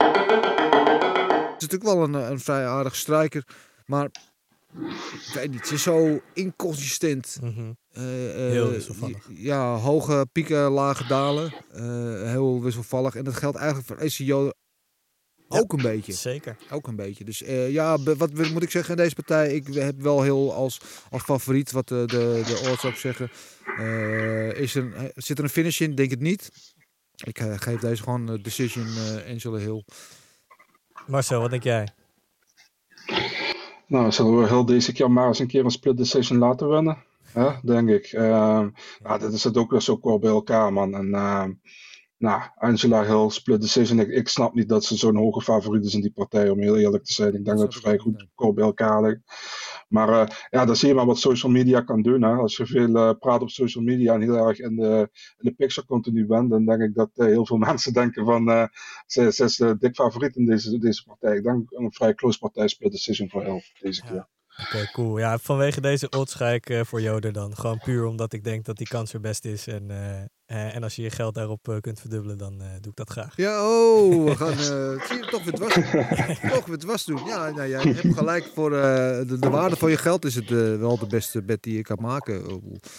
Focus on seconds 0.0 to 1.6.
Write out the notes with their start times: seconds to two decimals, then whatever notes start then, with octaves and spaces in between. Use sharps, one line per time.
0.01 D#3
0.15 G3
0.29 A3
0.43 G3
0.58 D#3
0.73 D3
0.87 D#3
1.01 F#3
1.15 F#3
1.30 D#3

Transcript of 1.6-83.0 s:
Het is natuurlijk wel een, een vrij aardige striker. Maar ik weet niet, ze is zo inconsistent. Mhm. Eh, eh, Heel wisselvallig. Ja, hoge pieken, lage dalen. Eh, heel wisselvallig. En dat geldt eigenlijk voor ACO ook een beetje. Zeker. Ook een beetje. Dus eh, ja, wat moet ik zeggen in deze partij? Ik heb wel heel als, als favoriet, wat de, de, de odds ook zeggen. Eh, is er, zit er een finish in? Denk het niet. Ik eh, geef deze gewoon eh, decision eh, Angela Hill. Marcel, wat denk jij? Nou, zullen we heel deze keer maar eens een keer een split decision laten winnen? Hè, denk ik. Ehm ja, dit is het ook weer zo kort bij elkaar, man. En ehm, nou, Angela Hill, split decision. Ik, ik snap niet dat ze zo'n hoge favoriet is in die partij, om heel eerlijk te zijn. Ik denk dat het vrij goed kort bij elkaar ligt. Maar eh, ja, dan zie je maar wat social media kan doen. Hè. Als je veel eh, praat op social media en heel erg in de, in de picture continu bent, dan denk ik dat eh, heel veel mensen denken van ze, ze is dik favoriet in deze, deze partij. Ik denk een vrij close partij split decision voor Hill deze keer. Oké, cool. Ja, vanwege deze odds ga ik eh, voor Joder dan. Gewoon puur omdat ik denk dat die kans er best is. En, eh, eh, en als je je geld daarop kunt verdubbelen, dan eh, doe ik dat graag. Ja, oh, we gaan eh, zie je, toch weer dwars doen. toch weer dwars doen. Ja, nou, jij hebt gelijk voor eh, de, de waarde van je geld is het eh, wel de beste bet die je kan maken. Ik bedoel,